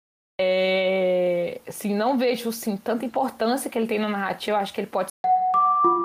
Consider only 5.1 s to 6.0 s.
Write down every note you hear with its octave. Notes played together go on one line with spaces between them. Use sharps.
F#5
D6
F4